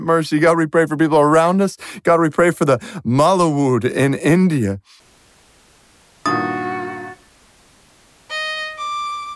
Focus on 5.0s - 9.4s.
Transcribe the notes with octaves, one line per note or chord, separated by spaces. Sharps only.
G2 A#2 D#3 F#4 D#6 A6
D#5
D6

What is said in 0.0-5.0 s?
mercy. God, we pray for people around us. God, we pray for the Malawud in India.